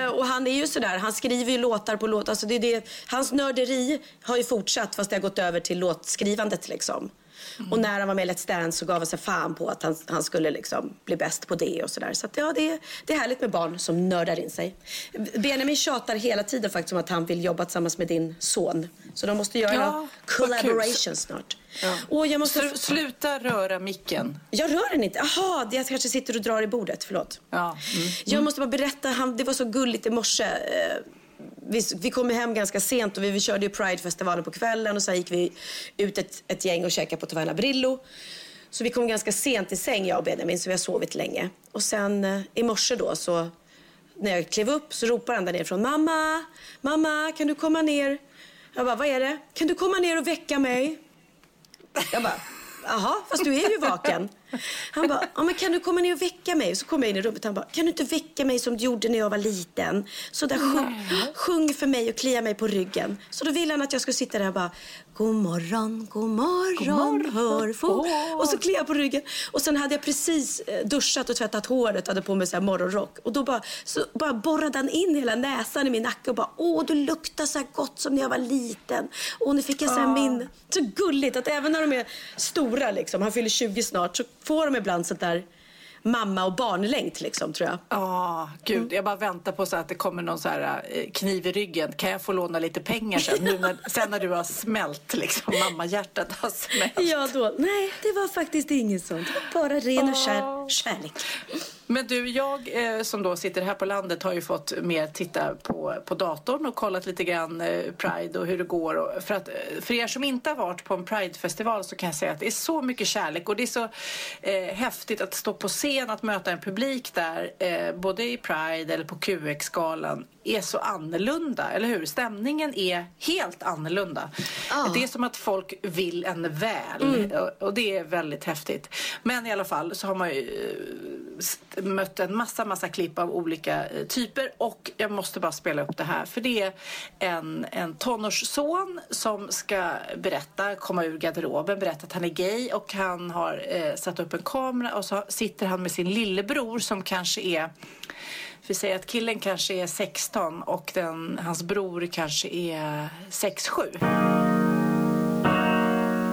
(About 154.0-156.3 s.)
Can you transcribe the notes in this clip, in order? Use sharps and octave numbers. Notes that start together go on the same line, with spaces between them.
D#3 F#3 A#3 D#4 G#4
F#3 A#3 D#4 F#4 C#5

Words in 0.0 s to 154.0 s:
eh, och han är ju sådär, han skriver ju låtar på låtar. Alltså det är det, hans nörderi har ju fortsatt fast det har gått över till låtskrivandet liksom. Och när han var med i Let's Dance så gav han sig fan på att han, han skulle liksom bli bäst på det och sådär. Så att, ja, det, är- det är härligt med barn som nördar in sig. Benjamin tjatar hela tiden faktiskt om att han vill jobba tillsammans med din son. Så de måste göra Ja, collaboration snart. Ja. Och jag måste... Slu- Sluta röra micken. Jag rör den inte. Jaha, jag kanske sitter och drar i bordet. Förlåt. Ja. Mm. Jag måste bara berätta, han, det var så gulligt i morse. Vi, vi kom hem ganska sent och vi, vi körde ju Pride-festivalen på kvällen och sen gick vi ut ett, ett gäng och käkade på Taverna Brillo. Så vi kom ganska sent i säng, jag och Benjamin, så vi har sovit länge. Och sen eh, i morse då så, när jag klev upp så ropar han där nerifrån, mamma, mamma, kan du komma ner? Jag bara, vad är det? Kan du komma ner och väcka mig? Jag bara, jaha, fast du är ju vaken. Han bara, ja, men kan du komma ner och väcka mig? Så kom jag in i rummet han bara, kan du inte väcka mig som du gjorde när jag var liten? Så där sjung, sjung för mig och klia mig på ryggen. Så då ville han att jag skulle sitta där och bara, god morgon, god morgon, hör få. Och så kliade jag på ryggen. Och sen hade jag precis eh, duschat och tvättat håret och hade på mig så här morgonrock. Och då bara, så bara borrade han in hela näsan i min nacke och bara, åh du luktar så här gott som när jag var liten. Och nu fick jag så här minne. Så gulligt att även när de är stora liksom, han fyller 20 snart, så får de ibland sånt där mamma och barnlängt liksom tror jag. Ja, gud. Jag bara väntar på så att det kommer någon så här eh, kniv i ryggen. Kan jag få låna lite pengar sen? Nu när, sen när du har smält liksom. Mammahjärtat har smält. Ja då, nej det var faktiskt inget sånt. Bara ren och kär, kärlek. Men du, jag eh, som då sitter här på landet har ju fått mer titta på, på datorn och kollat lite grann eh, Pride och hur det går. För, att, eh, för er som inte har varit på en Pride-festival så kan jag säga att det är så mycket kärlek och det är så eh, häftigt att stå på scen, att möta en publik där, eh, både i Pride eller på QX-galan, är så annorlunda, eller hur? Stämningen är helt annorlunda. Det är som att folk vill en väl och, och det är väldigt häftigt. Men i alla fall så har man ju mött en massa, massa klipp av olika eh, typer och jag måste bara spela upp det här för det är en, en tonårsson som ska berätta, komma ur garderoben, berätta att han är gay och han har eh, satt upp en kamera och så sitter han med sin lillebror som kanske är vi säger att killen kanske är 16 och den, hans bror kanske är 6-7.